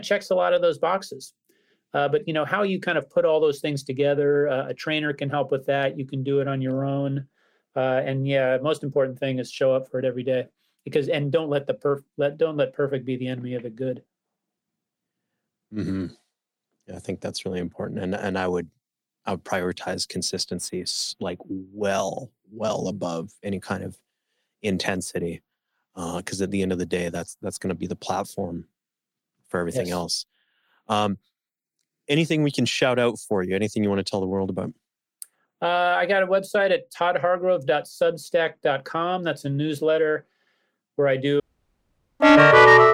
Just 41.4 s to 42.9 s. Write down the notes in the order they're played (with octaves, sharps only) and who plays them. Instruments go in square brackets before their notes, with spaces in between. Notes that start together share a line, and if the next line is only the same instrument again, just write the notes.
[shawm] C#4 [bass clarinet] D4 [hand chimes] D#5
[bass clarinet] D3 [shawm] A#4 [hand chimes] D5 C#6
[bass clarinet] B2 [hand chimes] A4 D6 [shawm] B4
[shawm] A#5
E5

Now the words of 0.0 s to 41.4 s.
checks a lot of those boxes. Uh, but you know how you kind of put all those things together. Uh, a trainer can help with that. You can do it on your own. Uh, and yeah, most important thing is show up for it every day because and don't let the perf let don't let perfect be the enemy of the good. Hmm. Yeah, I think that's really important, and and I would I would prioritize consistency like well well above any kind of intensity, because uh, at the end of the day, that's that's going to be the platform for everything yes. else. Um, anything we can shout out for you? Anything you want to tell the world about? Uh, I got a website at toddhargrove.substack.com. That's a newsletter where I do